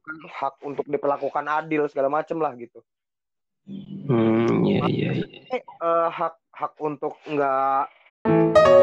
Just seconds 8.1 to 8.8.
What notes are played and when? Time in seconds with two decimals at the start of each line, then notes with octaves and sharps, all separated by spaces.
8.25 E3 A3
8.55 D#5
8.65 B2 C#5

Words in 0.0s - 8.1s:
hak untuk diperlakukan adil segala macem lah gitu. Hmm, iya iya. iya. Eh, eh, hak hak untuk enggak